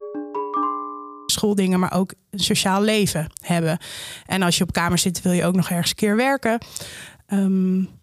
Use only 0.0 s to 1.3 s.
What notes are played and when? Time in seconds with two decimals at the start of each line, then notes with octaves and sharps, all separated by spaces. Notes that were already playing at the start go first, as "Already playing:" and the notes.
Already playing: G#4 D5
0.15 D4
0.35 G#4 B5
0.54 D4 D6
0.63 C6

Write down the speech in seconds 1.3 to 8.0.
schooldingen, maar ook een sociaal leven hebben. En als je op kamer zit, wil je ook nog ergens een keer werken. Ehm,